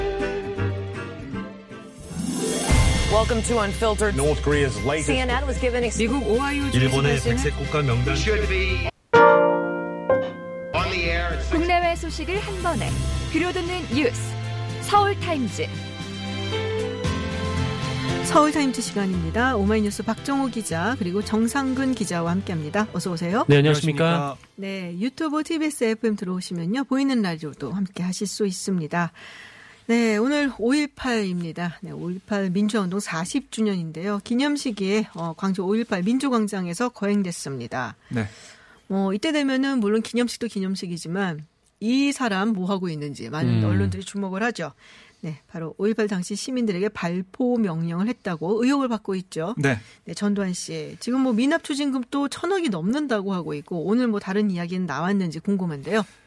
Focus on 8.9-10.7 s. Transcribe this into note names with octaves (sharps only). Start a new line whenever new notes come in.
F3 A#3 D4 F4 A#4
C5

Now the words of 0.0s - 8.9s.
Welcome to Unfiltered. North Korea's latest CNN was given ex- 미국 오하이오 일본의 주지사는 백색 국가 명단